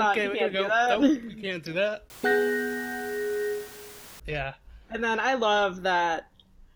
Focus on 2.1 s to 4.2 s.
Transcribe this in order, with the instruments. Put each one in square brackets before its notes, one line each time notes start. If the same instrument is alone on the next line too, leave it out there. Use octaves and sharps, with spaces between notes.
[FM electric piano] B3 G#4 F#5 F#6 G6 A#6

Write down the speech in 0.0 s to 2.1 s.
not- okay, you we can't gotta do go. that. Nope, you can't do that.